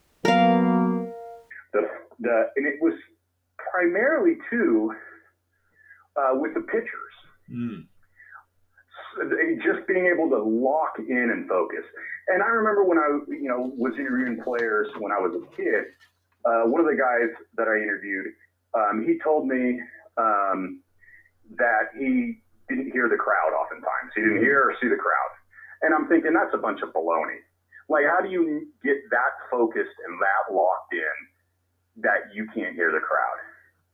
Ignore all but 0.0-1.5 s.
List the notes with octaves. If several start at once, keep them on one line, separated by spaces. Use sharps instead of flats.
F#3 A#3 B3 A#4 F5